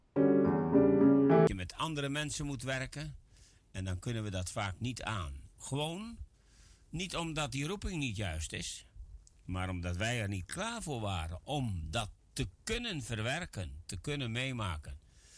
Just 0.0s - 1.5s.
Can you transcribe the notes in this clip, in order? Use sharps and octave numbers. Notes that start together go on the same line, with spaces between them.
D3 G3 C#4 F#4
E2
C#3 G3 D4
C#3
E3 A3 E4 G4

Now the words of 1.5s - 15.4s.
je met andere mensen moet werken. En dan kunnen we dat vaak niet aan. Gewoon niet omdat die roeping niet juist is, maar omdat wij er niet klaar voor waren om dat te kunnen verwerken, te kunnen meemaken,